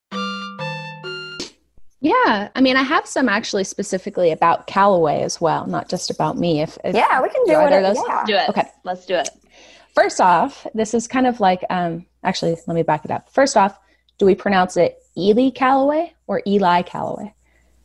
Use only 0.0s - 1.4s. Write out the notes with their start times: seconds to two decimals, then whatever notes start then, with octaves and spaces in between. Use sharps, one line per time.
0.12 G3 B4 D6 F6
0.59 D#3 C5 A5 D6
1.04 F#4 F6